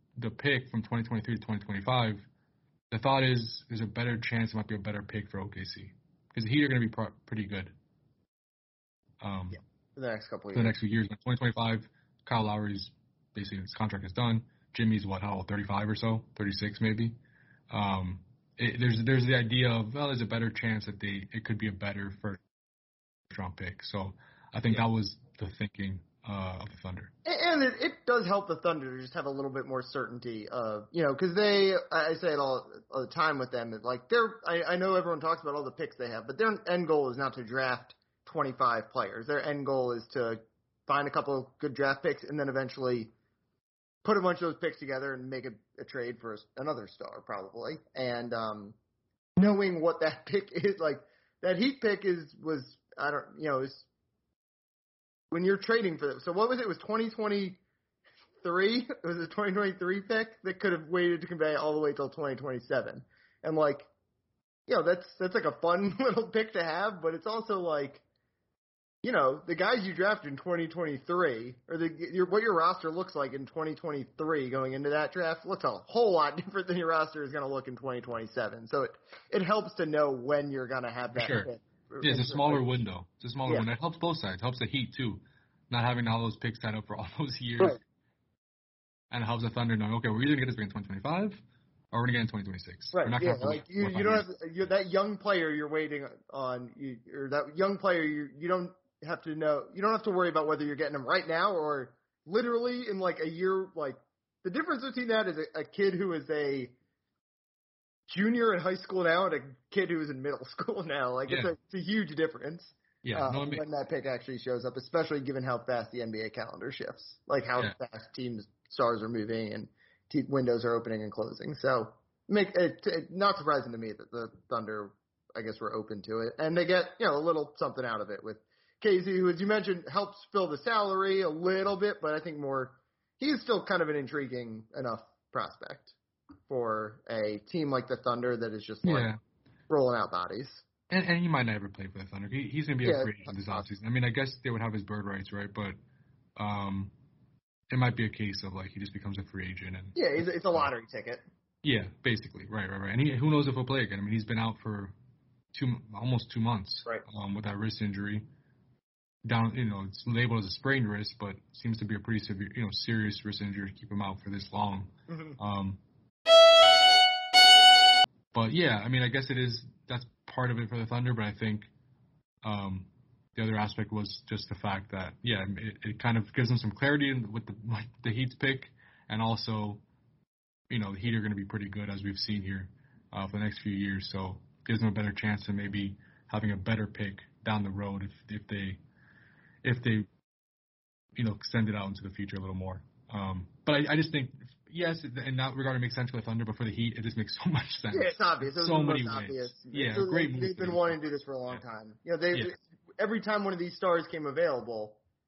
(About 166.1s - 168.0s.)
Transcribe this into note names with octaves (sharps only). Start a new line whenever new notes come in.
E5
F#5
F#5